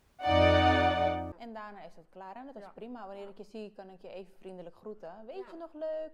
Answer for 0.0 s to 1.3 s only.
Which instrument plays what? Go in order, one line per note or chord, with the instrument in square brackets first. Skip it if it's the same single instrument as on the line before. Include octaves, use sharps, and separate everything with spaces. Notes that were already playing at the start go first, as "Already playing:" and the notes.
[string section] F2 D#4 D5 F#5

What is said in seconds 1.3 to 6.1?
En daarna is het klaar en dat is Ja. prima. Wanneer ik je zie, kan ik je even vriendelijk groeten. Weet Ja. je nog leuk?